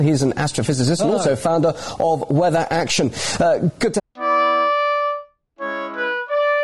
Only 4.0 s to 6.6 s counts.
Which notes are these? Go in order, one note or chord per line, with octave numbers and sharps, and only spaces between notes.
B3 E4 D5
G#3 C#4 E4 C#5
B4
D5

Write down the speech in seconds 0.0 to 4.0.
He's an astrophysicist and also founder of Weather Action. Uh, good to